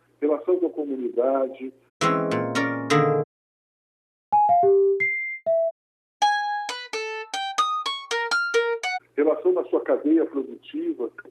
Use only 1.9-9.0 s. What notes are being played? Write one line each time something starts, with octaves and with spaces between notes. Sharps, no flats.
E3 G#3 C4 C#4
A#2
C#4 A#4 D5
D3 D#3 A#3 D4 G#4
G#5
F5
G4
C7
E5
G#5
B4
A4
G5
D#6
C#6
A#4
F6
A#4
F#5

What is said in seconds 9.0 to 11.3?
relação na sua cadeia produtiva,